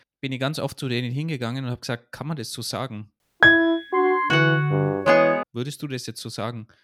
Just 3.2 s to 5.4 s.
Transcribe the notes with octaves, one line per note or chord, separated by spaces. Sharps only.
E4 G#6
D4 F#4 C6
D3 E3 F#4 F#5
G2
E3 G#3 B3 G#4 C#5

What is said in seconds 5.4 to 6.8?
Würdest du das jetzt so sagen?